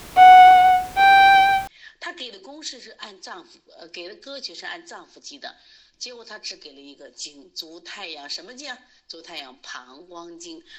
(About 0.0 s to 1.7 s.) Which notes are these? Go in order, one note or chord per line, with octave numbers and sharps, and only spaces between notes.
F#5
G5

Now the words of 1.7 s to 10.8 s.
他给的公式是按脏腑，呃，给的歌曲是按脏腑记的，结果他只给了一个经，足太阳什么经？足太阳膀胱经。